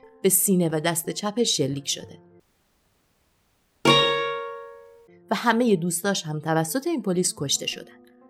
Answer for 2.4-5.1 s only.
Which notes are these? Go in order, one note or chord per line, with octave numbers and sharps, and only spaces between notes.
A#4 C#5 A#5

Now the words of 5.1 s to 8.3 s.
و همه دوستاش هم توسط این پلیس کشته شدن.